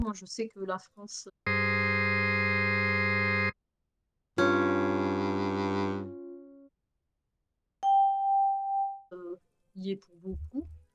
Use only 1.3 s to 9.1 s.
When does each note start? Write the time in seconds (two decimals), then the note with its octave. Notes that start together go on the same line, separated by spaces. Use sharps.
1.47 G2 G#4 C5 A#5 C6 D#6
4.38 G2 C#4 F4
7.83 G5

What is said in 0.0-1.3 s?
moi, je sais que la France